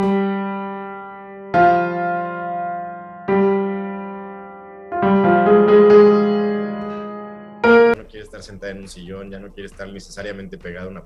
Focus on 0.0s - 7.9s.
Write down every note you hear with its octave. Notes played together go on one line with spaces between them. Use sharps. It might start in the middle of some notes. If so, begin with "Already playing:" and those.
Already playing: G3 G4
F3 F4
G3 G4
F4
G3 G4
F3 F4
G#3 G#4
G#3 G#4
G#3 G#4
A#3 A#4